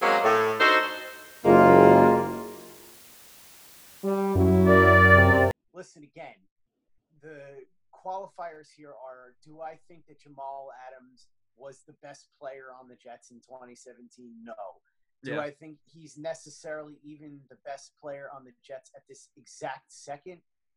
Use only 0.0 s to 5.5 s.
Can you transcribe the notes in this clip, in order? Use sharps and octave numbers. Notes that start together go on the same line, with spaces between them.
F#3 G#3 A#3 C4 C#4 G#4
A2
D4 D#4 F#4 A4 C5
F#1 G#3 A#3 F4
G3
F#2 F#3 E4 F#4
A#4 D5
C3